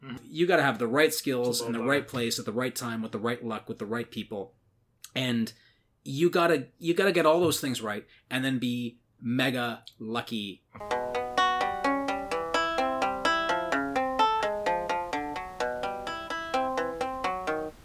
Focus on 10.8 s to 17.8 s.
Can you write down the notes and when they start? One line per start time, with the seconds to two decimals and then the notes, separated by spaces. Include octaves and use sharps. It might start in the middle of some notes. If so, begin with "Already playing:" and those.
Already playing: G#3
10.91 B2
11.15 B3
11.38 F#4
11.61 G3
11.84 C#4
12.08 G3
12.31 E3
12.54 E4
12.78 C4
13.02 G3
13.25 E4
13.49 F3
13.72 C#3
13.96 C4
14.19 A4
14.43 G#3
14.66 F3
14.89 F3
15.13 D3
15.36 F#3
15.60 B2
15.83 G3
16.07 E4
16.30 E4
16.54 C4
16.77 E3
17.01 C4
17.24 F#3
17.47 D#3